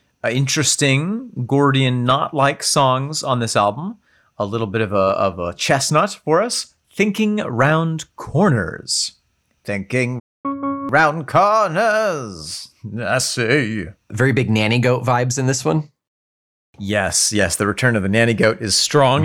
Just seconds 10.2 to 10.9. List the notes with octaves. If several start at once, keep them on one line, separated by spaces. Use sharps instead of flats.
C#4 C#6
C#4 C#6